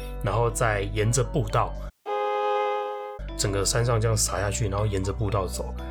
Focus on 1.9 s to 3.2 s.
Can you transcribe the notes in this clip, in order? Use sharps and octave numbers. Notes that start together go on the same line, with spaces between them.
G#4 C5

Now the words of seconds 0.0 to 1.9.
然后再沿着步道，